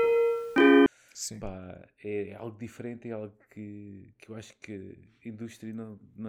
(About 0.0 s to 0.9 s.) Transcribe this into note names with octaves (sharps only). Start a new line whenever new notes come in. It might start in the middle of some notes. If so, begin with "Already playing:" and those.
Already playing: A#4
C#4 F4 G#4